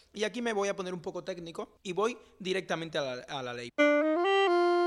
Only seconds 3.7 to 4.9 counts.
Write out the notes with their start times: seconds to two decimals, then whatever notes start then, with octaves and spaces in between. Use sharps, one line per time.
3.79 D4
4.02 D#4
4.16 F4
4.25 G4
4.47 F4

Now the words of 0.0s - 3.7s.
Y aquí me voy a poner un poco técnico y voy directamente a la, ley,